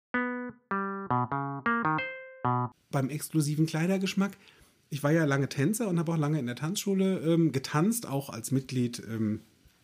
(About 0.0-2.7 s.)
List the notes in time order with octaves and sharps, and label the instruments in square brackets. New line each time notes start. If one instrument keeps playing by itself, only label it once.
[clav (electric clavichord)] B3
G3
B2
C#3
A#3
D#3
C5
B2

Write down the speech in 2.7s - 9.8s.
beim exklusiven Kleidergeschmack. Ich war ja lange Tänzer und habe auch lange in der Tanzschule ähm, getanzt, auch als Mitglied ähm,